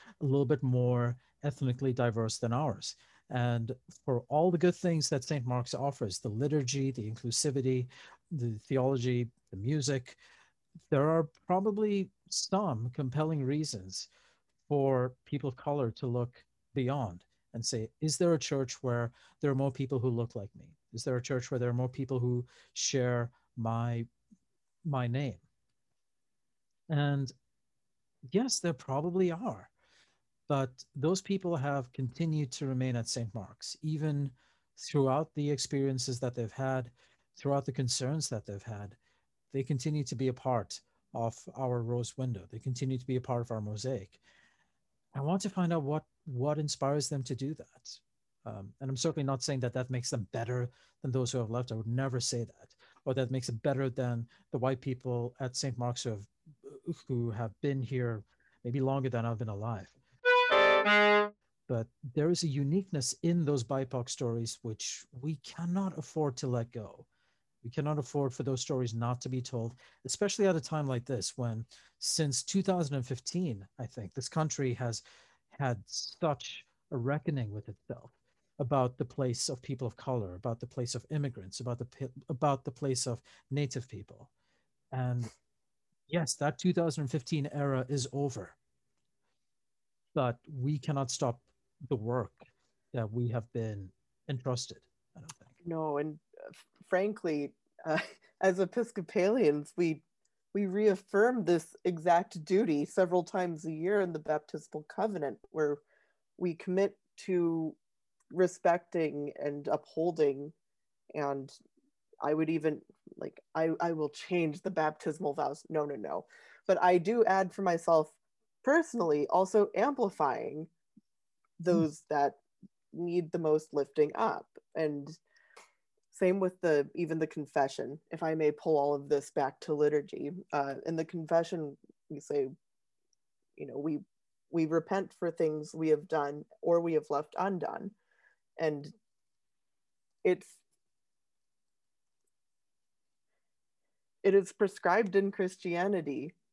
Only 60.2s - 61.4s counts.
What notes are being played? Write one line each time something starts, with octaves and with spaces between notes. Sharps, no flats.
B4
G#3 C4 G4 A4 D5 D#5
G#3